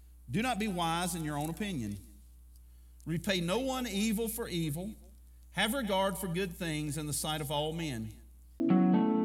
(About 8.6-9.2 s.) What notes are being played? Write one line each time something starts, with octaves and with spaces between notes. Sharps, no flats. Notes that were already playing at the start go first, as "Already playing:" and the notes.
Already playing: B3 C#4 E4
F#3
A3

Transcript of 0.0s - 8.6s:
Do not be wise in your own opinion. Repay no one evil for evil. Have regard for good things in the sight of all men.